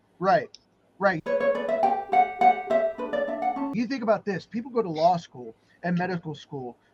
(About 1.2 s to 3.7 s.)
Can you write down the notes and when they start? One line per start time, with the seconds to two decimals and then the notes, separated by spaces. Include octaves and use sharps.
1.26 B4 C#5
1.40 C#5
1.55 B4 D5
1.69 E5
1.83 G4 G5
2.12 G4 F#5
2.41 G4 F#5
2.70 G4 E5
2.98 D4 B4
3.13 D5
3.28 D4 E5
3.42 F#5
3.56 C#4 A5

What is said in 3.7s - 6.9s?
You think about this. People go to law school and medical school